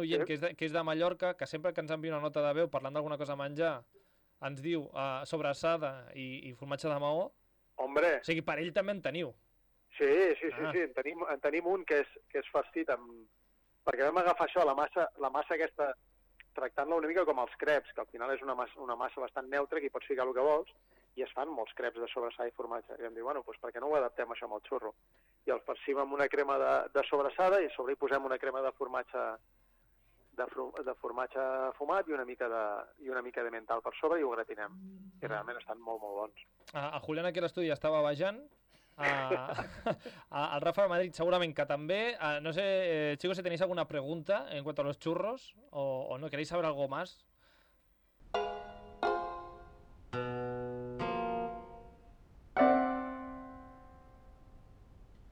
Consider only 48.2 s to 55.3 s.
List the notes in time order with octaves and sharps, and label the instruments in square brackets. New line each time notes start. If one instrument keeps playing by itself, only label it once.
[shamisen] G#3 B4 F5
F4 G#4 C5
[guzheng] B2
F3 A#3
[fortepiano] C4 D5 E5 F#5